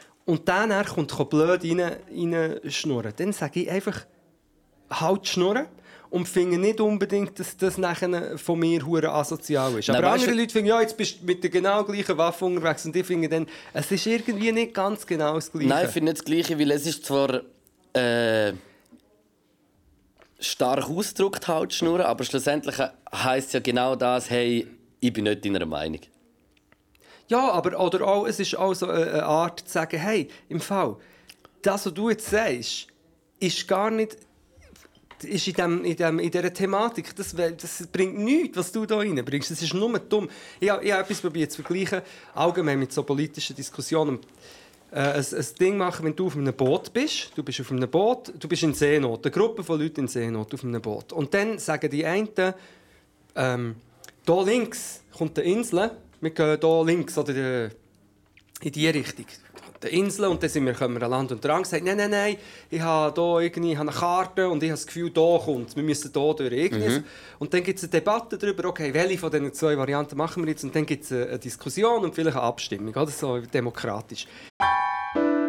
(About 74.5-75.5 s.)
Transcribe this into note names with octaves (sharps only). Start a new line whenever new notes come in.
G5 G#5 B5 C#6 G6 A6
D4 E4 B4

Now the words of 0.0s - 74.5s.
Und dann kommt kommt blöd rein, rein schnurren. Dann sage ich einfach, halt schnurren und finde nicht unbedingt, dass das nachher von mir hure asozial ist. Nein, Aber weißt andere Leute finden, ja, jetzt bist du mit der genau gleichen Waffe unterwegs und ich finde dann, es ist irgendwie nicht ganz genau das Gleiche. Nein, ich finde nicht das Gleiche, weil es ist zwar äh, stark ausgedrückt, schnurren, aber schlussendlich heisst ja genau das, hey, ich bin nicht deiner Meinung. Ja, aber oder auch, es ist auch so eine eine Art zu sagen, hey, im Fall, das, was du jetzt sagst, ist gar nicht ist in, dem, in, dem, in dieser Thematik. Das, das bringt nichts, was du da reinbringst. Das ist nur dumm. Ich, ich habe etwas probiert zu vergleichen, allgemein mit so politischen Diskussionen. Äh, ein, ein Ding machen, wenn du auf einem Boot bist. Du bist auf einem Boot, du bist in Seenot. Eine Gruppe von Leuten in Seenot auf einem Boot. Und dann sagen die einen, ähm, hier links kommt eine Insel. Wir gehen hier links oder äh, in die Richtung. Die Insel und dann sind wir, kommen wir an Land und dran gesagt, nein, nein, nein, ich habe hier irgendwie ich habe eine Karte und ich habe das Gefühl, hier kommt wir müssen hier durch. Irgendwie. Und dann gibt es eine Debatte darüber, okay, welche von diesen zwei Varianten machen wir jetzt und dann gibt es eine, Diskussion und vielleicht eine Abstimmung, oder so demokratisch.